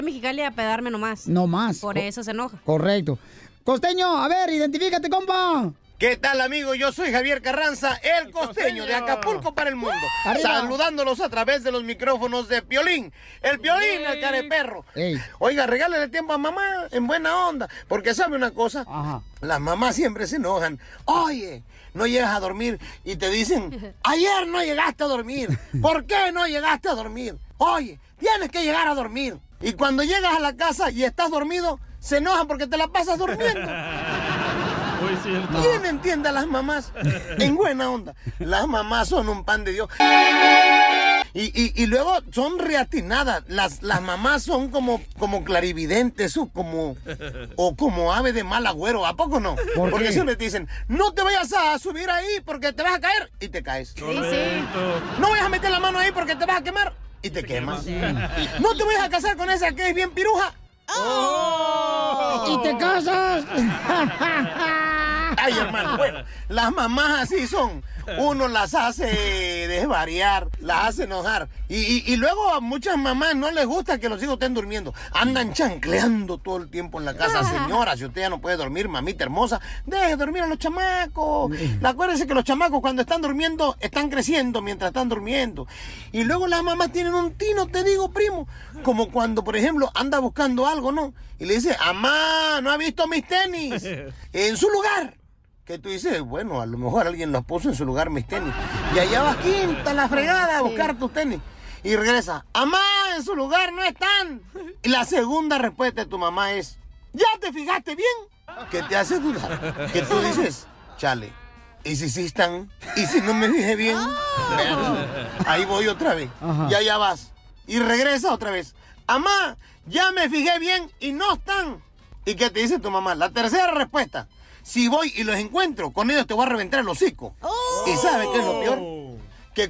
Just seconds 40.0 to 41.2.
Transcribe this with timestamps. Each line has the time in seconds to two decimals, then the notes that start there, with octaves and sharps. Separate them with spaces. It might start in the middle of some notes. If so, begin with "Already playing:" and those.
Already playing: D4 F#4 A4 F#5 G#5
40.40 F#5 G#5
40.89 F5 G5